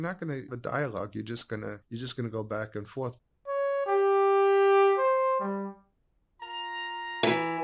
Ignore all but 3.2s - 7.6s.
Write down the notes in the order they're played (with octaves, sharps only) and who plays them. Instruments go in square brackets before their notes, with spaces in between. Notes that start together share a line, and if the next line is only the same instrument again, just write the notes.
[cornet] C#5
G4
C5
G3
[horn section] F4 A#5
[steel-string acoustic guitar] E3